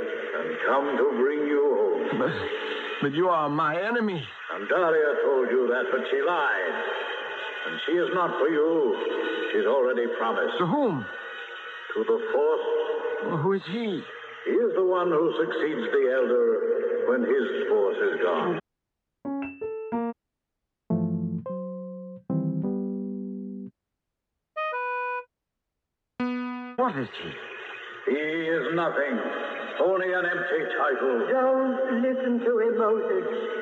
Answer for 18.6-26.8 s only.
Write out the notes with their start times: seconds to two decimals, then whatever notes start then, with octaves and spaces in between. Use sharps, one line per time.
19.25 C#4
19.42 E7
19.61 A4
19.92 A#3
20.90 G2 E3 F3 A3
21.46 F#3 C5
22.30 D#3 E3 G3 C4
22.63 G3 B3 G4
24.57 D#5
24.72 B4
26.20 B3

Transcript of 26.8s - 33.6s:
What is he? He is nothing. Only an empty title. Don't listen to him, Moses.